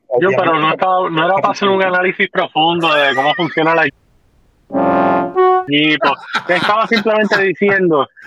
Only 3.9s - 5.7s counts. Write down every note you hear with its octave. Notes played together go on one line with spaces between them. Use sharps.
A2 C3 F3 G3 C#4
F#4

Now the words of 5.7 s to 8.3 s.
equipo. Estaba simplemente diciendo